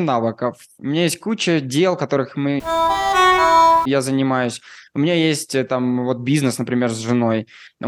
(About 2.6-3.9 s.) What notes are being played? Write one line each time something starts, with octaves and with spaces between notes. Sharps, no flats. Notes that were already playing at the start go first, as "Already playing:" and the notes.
E4
G4
F#4
F#4
E4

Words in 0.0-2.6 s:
навыков, у меня есть куча дел, которых мы,